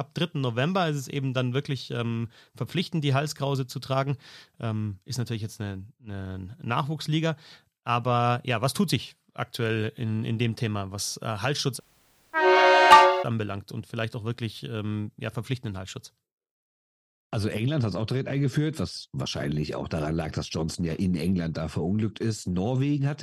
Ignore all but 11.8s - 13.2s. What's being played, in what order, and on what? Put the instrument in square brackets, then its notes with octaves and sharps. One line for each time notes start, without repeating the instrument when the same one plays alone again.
[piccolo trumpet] D#4 [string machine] F#4 C#5 F5
[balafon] A5 D6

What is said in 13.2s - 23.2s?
anbelangt und vielleicht auch wirklich ähm, ja, verpflichtenden Halsschutz? Also England hat es auch direkt eingeführt, was wahrscheinlich auch daran lag, dass Johnson ja in England da verunglückt ist. Norwegen hat